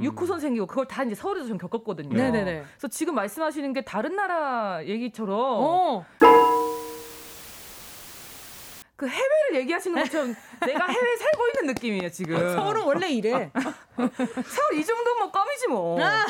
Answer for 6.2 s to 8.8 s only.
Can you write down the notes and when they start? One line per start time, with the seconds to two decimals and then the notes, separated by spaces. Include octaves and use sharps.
6.21 D#4 A#4 F#5 B5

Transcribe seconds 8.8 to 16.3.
그 해외를 얘기하시는 것처럼 내가 해외에 살고 있는 느낌이에요, 지금. 서울은 원래 이래. 서울 이 정도면 뭐 껌이지 뭐. 아.